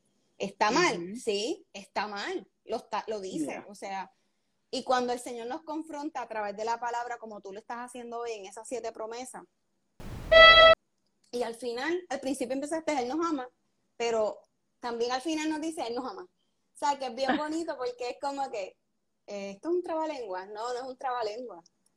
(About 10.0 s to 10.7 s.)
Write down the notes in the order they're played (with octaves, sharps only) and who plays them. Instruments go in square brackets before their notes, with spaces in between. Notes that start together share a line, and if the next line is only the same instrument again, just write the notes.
[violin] E5